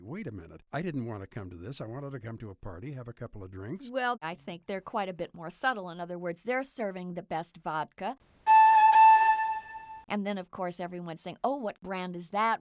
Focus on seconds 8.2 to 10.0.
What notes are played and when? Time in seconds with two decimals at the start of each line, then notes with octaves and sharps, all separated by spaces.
8.47 A5
8.93 A5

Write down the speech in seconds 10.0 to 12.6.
And then, of course, everyone's saying, oh, what brand is that?